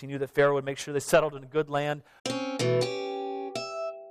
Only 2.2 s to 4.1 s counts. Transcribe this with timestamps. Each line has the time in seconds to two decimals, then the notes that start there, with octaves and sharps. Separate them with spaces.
2.26 C4 C#4
2.59 B2 E3 A3
2.81 C#4 G4
3.55 E5